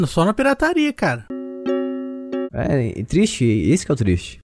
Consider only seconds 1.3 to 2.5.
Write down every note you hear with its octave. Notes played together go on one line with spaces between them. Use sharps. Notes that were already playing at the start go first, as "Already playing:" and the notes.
Already playing: C4 F#4 C#5
C4 F#4 C#5
C4 F#4 C#5